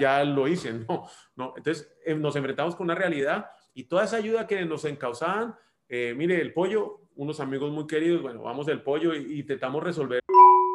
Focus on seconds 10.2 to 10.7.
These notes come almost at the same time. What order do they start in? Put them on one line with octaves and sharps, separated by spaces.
F#4 B5 G#5